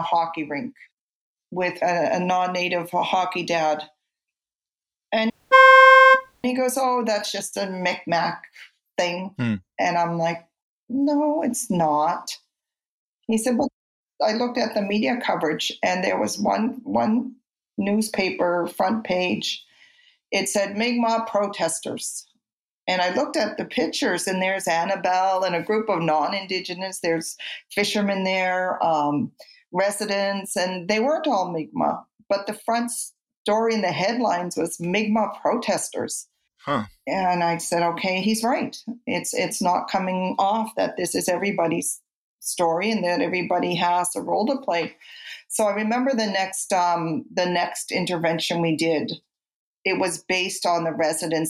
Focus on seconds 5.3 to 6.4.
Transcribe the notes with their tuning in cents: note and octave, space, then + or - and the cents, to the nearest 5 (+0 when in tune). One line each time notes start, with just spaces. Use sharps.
C5 +0 C6 +35